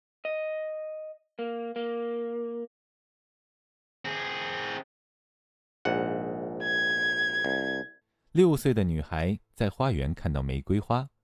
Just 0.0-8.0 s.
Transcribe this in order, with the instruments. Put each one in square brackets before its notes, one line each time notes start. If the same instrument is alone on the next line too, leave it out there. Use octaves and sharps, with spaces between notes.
[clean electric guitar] D#5
A#3
A#3
[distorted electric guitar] C4 G#4
[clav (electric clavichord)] A#1 G#2 F#5
[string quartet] G#6
[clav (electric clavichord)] C2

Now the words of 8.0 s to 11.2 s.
六岁的女孩在花园看到玫瑰花，